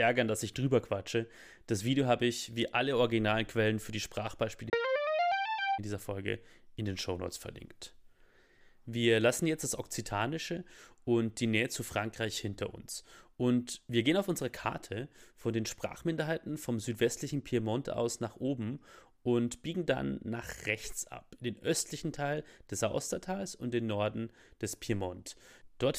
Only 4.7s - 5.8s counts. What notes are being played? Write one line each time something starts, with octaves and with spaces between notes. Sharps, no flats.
A#4
C5
D5
D#5
F5
G5
A5
G5